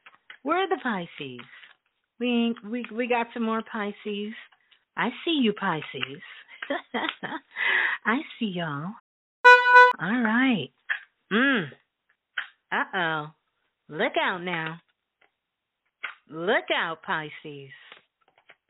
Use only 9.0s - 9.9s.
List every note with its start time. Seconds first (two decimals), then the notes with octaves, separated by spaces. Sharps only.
9.45 B4
9.75 B4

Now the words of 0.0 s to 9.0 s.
Where are the Pisces? We we we got some more Pisces. I see you Pisces. I see y'all.